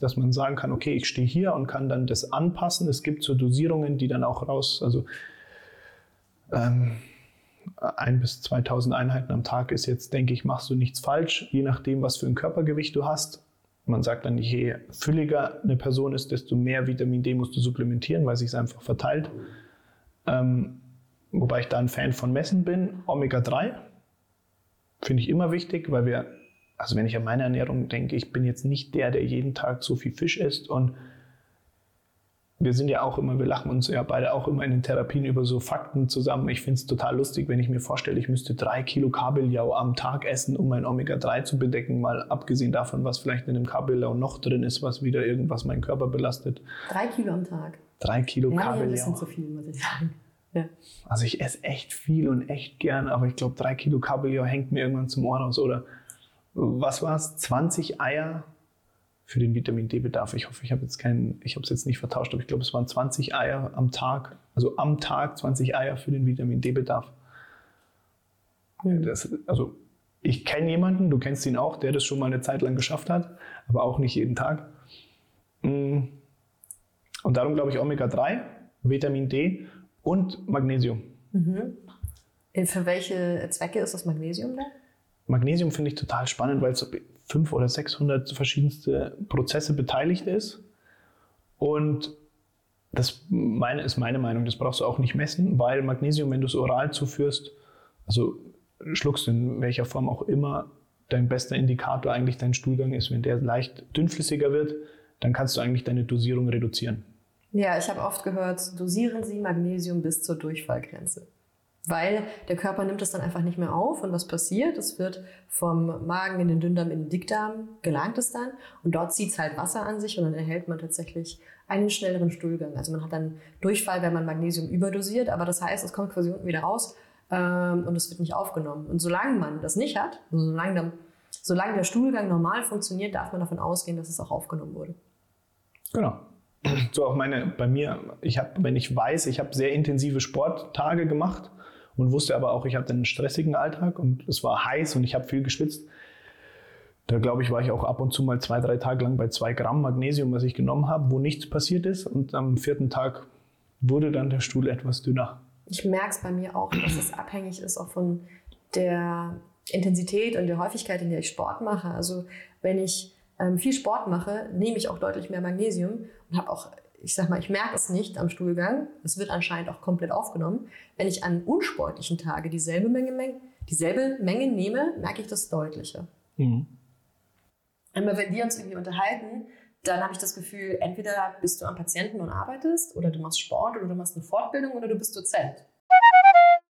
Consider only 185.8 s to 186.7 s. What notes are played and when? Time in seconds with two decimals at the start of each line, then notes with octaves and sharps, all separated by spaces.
185.91 F#5
186.02 A#5
186.12 F#5
186.23 G5
186.34 F5